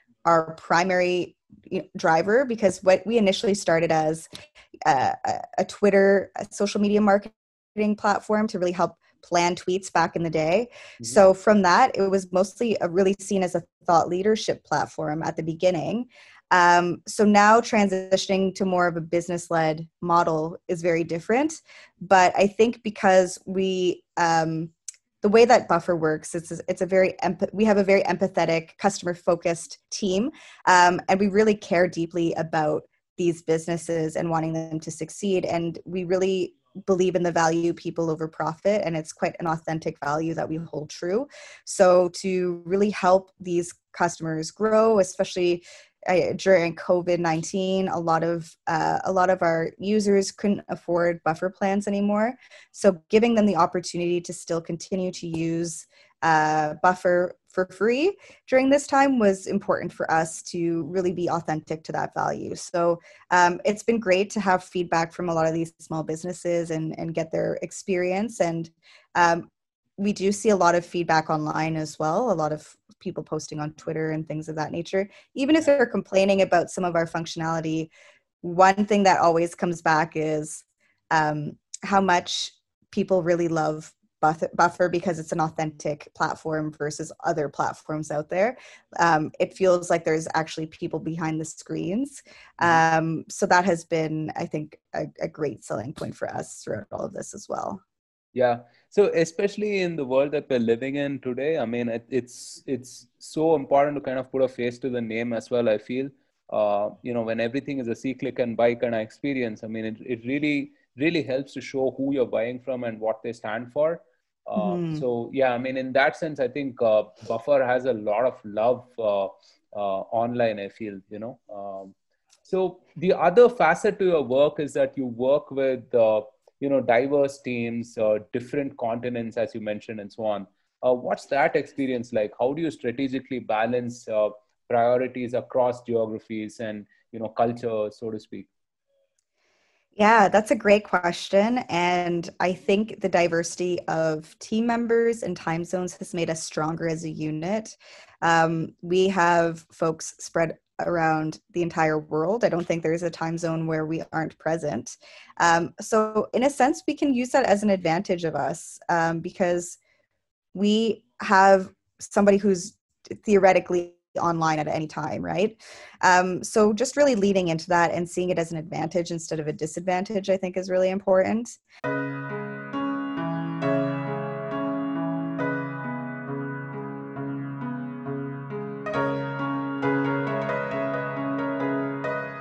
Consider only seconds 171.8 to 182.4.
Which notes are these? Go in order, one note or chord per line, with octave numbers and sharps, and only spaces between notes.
C#3 B4 D#5
G#3
C#4
E3
C#3 C#5 E5
G#3
C#4
E3
C#3 B4 D#5
B3
C#3
G#3
C#3
B3
C#3
G#3
D#5
C#3 A#4 C#5
C#4
C#3 G#4 B4
A#4 C#5
G#3 C#5 E5
C#5
B4 D#5
C#3 C#5 E5
B4 D#5
C#4
A#4 C#5
C#3 G#4 B4
G#3 B4 D#5